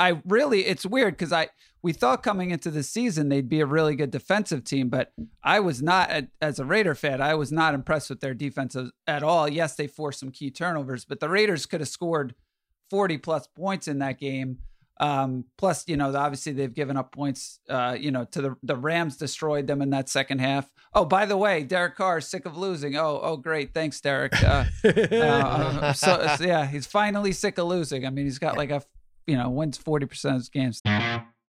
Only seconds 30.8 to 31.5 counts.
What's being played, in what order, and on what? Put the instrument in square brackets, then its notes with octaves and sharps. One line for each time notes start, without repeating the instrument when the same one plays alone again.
[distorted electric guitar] G#2
A#2